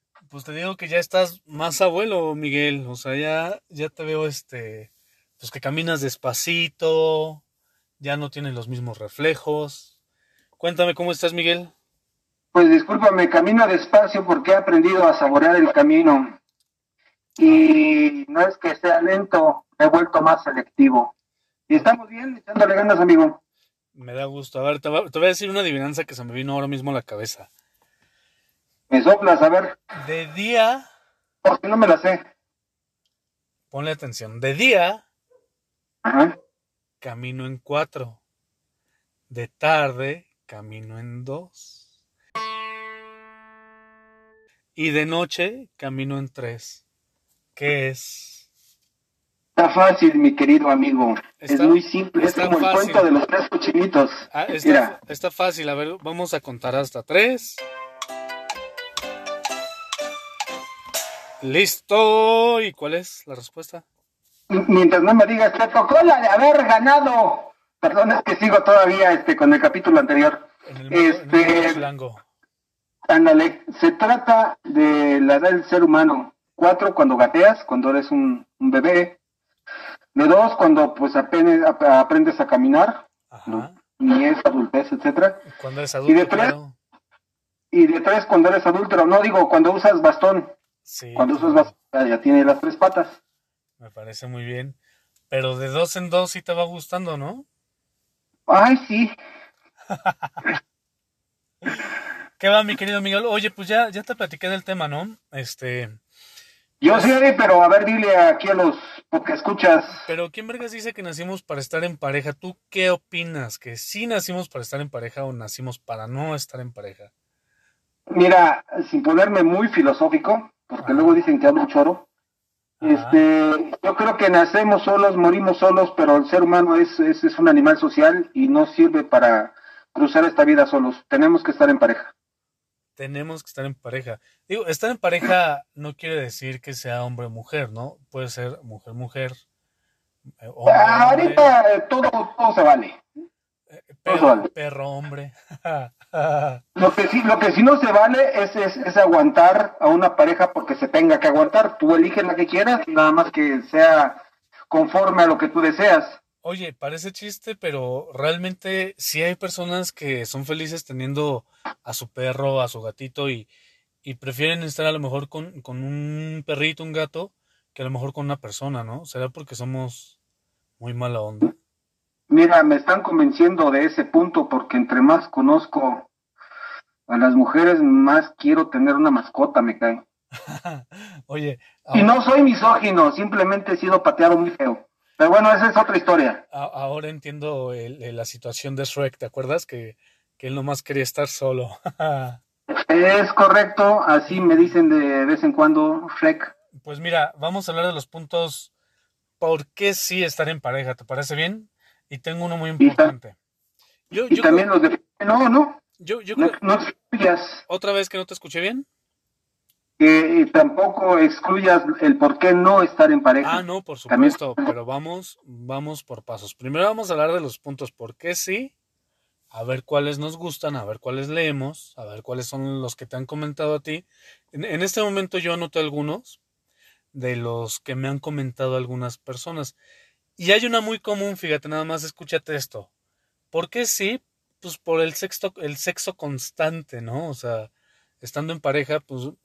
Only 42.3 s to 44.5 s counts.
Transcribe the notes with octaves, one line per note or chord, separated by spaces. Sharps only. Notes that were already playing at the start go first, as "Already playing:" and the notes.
A3 C#6